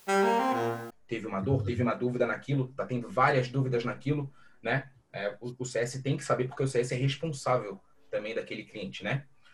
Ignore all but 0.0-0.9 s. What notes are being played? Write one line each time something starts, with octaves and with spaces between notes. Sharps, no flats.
G3
A#3
C4
A#2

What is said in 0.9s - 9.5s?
teve uma dor, teve uma dúvida naquilo, está tendo várias dúvidas naquilo, né? É, o, o, CS tem que saber porque o CS é responsável também daquele cliente, né?